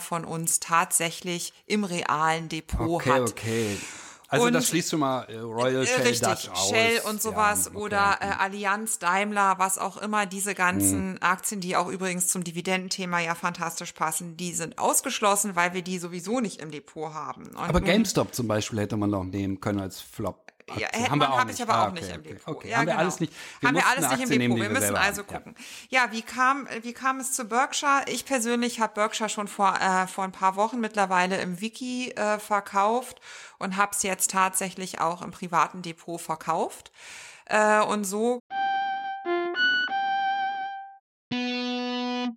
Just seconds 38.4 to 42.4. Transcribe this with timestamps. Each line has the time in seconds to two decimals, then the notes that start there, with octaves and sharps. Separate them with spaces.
38.53 G5
39.26 F4
39.57 F#6
39.91 G5
41.32 B3